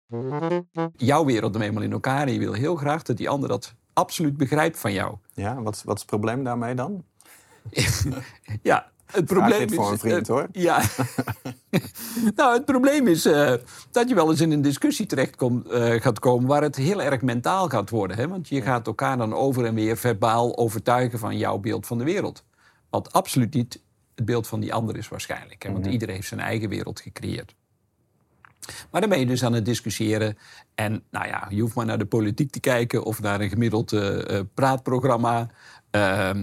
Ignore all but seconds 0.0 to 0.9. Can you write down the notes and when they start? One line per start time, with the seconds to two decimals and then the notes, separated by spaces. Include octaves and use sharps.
0.12 A#2
0.22 C3
0.31 D3
0.40 E3
0.50 F3
0.77 E3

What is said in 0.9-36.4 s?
jouw wereld nou eenmaal in elkaar. En je wil heel graag dat die ander dat absoluut begrijpt van jou. Ja, wat, wat is het probleem daarmee dan? Ja, het probleem dit is... voor een vriend, eh, hoor. Ja. nou, het probleem is eh, dat je wel eens in een discussie terecht komt, eh, gaat komen... waar het heel erg mentaal gaat worden. Hè? Want je gaat elkaar dan over en weer verbaal overtuigen van jouw beeld van de wereld. Wat absoluut niet het beeld van die ander is waarschijnlijk. Hè? Want iedereen heeft zijn eigen wereld gecreëerd. Maar dan ben je dus aan het discussiëren. En nou ja, je hoeft maar naar de politiek te kijken of naar een gemiddeld eh, praatprogramma, eh,